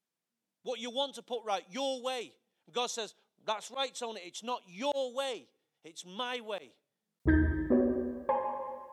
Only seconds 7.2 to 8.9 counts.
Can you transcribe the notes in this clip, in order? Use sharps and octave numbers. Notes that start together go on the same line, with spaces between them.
A#1 D#2 D#4 G6 A6
B3 F#4 C#5
C5 G#5 A#5 C6